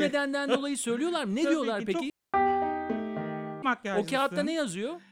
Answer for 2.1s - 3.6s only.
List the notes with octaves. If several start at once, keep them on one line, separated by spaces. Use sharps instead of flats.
E2 G4
D#4
A3
D#3